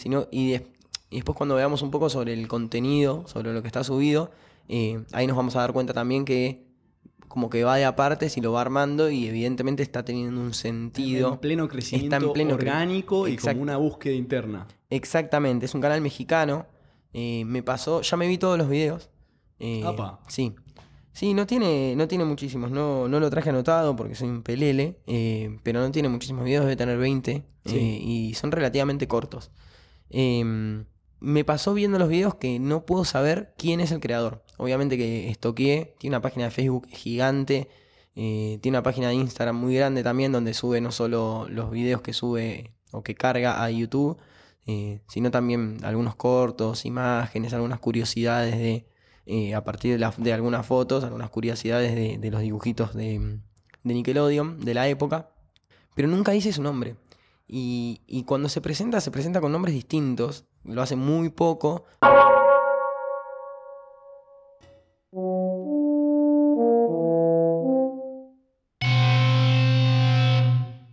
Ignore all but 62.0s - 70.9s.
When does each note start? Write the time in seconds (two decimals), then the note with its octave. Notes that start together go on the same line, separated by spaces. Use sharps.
62.03 C5 C#5 G#5 A#5 C#6 F6
65.15 F#3
65.64 D4
66.56 A#3
66.89 E3
67.62 C4
68.82 B2 C4 F#5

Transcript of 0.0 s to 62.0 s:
sino y, y después cuando veamos un poco sobre el contenido, sobre lo que está subido, eh, ahí nos vamos a dar cuenta también que como que va de apartes y lo va armando y evidentemente está teniendo un sentido. En pleno crecimiento Está en pleno orgánico y como una búsqueda interna. Exactamente, es un canal mexicano. Eh, me pasó, ya me vi todos los videos. eh. Sí. Sí, no tiene, no tiene muchísimos. No, no lo traje anotado porque soy un pelele. eh, pero no tiene muchísimos videos, debe tener 20. Sí. eh, y son relativamente cortos. Eh, me pasó viendo los videos que no puedo saber quién es el creador. Obviamente que estoqueé, tiene una página de Facebook gigante, tiene una página de Instagram muy grande también donde sube no solo los videos que sube o que carga a YouTube, eh, sino también algunos cortos, imágenes, algunas curiosidades de, eh, a partir de, algunas fotos, algunas curiosidades de, de los dibujitos de, de Nickelodeon de la época, pero nunca dice su nombre. Y, y cuando se presenta, se presenta con nombres distintos, lo hace muy poco,